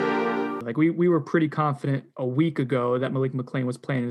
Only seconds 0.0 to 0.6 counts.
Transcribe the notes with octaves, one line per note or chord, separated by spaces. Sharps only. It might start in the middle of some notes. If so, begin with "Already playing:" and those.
Already playing: D3 F3 A#3 D4 G4 A#4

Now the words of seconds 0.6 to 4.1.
Like we we were pretty confident a week ago that Malik McClain was planning to